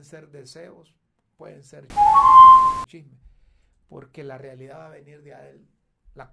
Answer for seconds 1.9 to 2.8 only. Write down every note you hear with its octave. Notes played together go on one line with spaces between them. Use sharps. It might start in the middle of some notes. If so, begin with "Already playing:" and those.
G#5
A5
C#6
C6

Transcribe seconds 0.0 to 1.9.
ser deseos, pueden ser